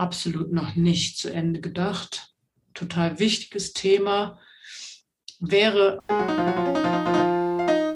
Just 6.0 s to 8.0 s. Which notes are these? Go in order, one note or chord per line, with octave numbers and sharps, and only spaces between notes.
G#3 G#4
F#3 F#4
D#4
F3 F4
F#3 F#4
F3 F4
C#4
D#4
F3 F4
D#4
F3 F4
D#4
F3 F4
F5
D#4 D#5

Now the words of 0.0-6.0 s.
absolut noch nicht zu Ende gedacht. Total wichtiges Thema. Wäre